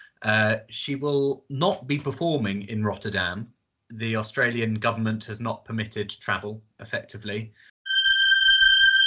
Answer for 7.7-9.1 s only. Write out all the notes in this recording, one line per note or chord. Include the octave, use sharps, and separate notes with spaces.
G6